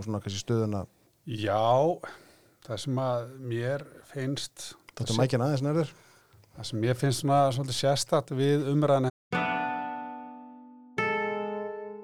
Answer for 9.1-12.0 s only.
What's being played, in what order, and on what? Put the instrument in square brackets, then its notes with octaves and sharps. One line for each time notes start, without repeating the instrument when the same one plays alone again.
[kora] B3 D4 E5
[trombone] G#3 [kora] A4